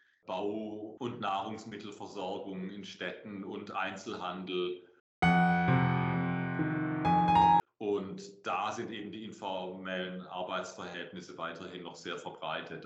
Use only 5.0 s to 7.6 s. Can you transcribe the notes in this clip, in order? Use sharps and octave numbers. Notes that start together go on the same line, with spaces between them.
F2 F#5
C3
F2
D#3
F2 G#5
G#5
A#5
G#5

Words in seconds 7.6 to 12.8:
Und da sind eben die informellen Arbeitsverhältnisse weiterhin noch sehr verbreitet.